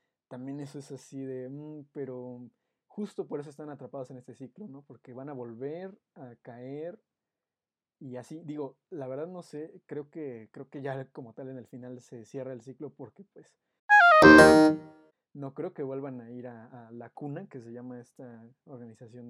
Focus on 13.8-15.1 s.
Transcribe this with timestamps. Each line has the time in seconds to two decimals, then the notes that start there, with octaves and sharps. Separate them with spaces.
13.90 G#5
14.01 F5
14.12 D#5
14.22 D#2 C5
14.39 D#3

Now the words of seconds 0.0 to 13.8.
también eso es así de, "Mm, pero justo por eso están atrapados en este ciclo, ¿no? Porque van a volver a caer y así, digo, la verdad no sé, creo que, creo que ya como tal en el final se cierra el ciclo porque pues